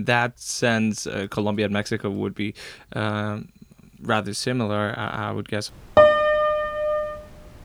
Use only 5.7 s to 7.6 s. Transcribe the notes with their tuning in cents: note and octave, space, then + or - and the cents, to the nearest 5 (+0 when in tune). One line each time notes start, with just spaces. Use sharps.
D5 +45